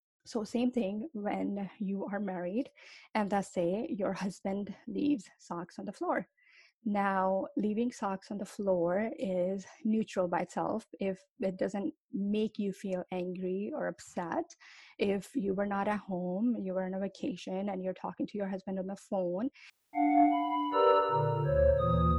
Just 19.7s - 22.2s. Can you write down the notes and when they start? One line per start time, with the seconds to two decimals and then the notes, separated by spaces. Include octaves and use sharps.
19.95 D4 F5 F#5
20.32 B5
20.73 G4 A#4 B4 D5 A#5 E6
21.11 A#2 D3
21.45 D2 C5 C#5
21.79 D#2 A#2 E3 D#6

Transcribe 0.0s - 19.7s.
So, same thing when you are married, and let's say your husband leaves socks on the floor. Now, leaving socks on the floor is neutral by itself if it doesn't make you feel angry or upset. If you were not at home, you were on a vacation, and you're talking to your husband on the phone,